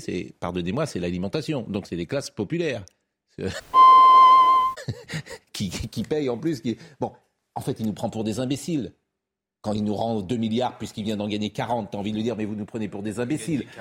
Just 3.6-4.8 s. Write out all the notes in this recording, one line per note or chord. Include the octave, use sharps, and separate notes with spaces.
C6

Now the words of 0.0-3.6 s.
C'est, pardonnez-moi, c'est l'alimentation. Donc c'est les classes populaires